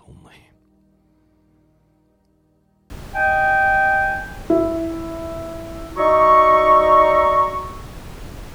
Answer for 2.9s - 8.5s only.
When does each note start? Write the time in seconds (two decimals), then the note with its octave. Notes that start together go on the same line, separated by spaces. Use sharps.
3.15 D#5 G5 G#5
4.50 E4
5.97 D#4 F#4 D5 E5 A#5 C#6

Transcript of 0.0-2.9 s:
only.